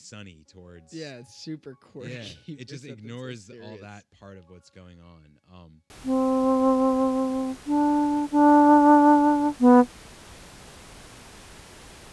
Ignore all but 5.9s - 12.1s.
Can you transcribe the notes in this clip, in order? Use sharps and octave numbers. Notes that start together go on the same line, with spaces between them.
C4
D4
D4
B3